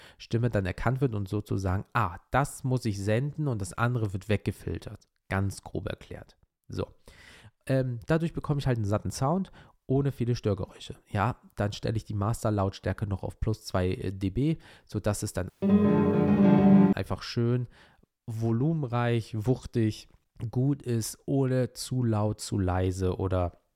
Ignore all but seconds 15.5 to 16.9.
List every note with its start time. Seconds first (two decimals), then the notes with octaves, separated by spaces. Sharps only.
15.62 G3
15.69 F#2 G#3
15.84 D3 F3
15.98 F#2
16.13 D3 F3
16.28 D2 G#3
16.37 G3
16.43 D3 F3 G#3
16.57 D2 G3
16.71 D3 F3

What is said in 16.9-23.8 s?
einfach schön volumenreich, wuchtig gut ist, ohne zu laut, zu leise oder